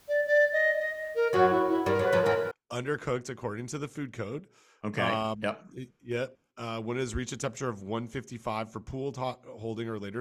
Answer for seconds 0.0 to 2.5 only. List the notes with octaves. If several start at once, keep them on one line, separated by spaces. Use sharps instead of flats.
D5
D5
D#5
D#5
A#4
F#2 F#3 F#4
E4
E4
G2 G3 A#4
F#2 F#3
B4
F2 F3
E2 E3 A#4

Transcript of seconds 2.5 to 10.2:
undercooked according to the food code. okay. Um, yep. Yep. Uh, when it has reached a temperature of 155 for pooled hot holding or later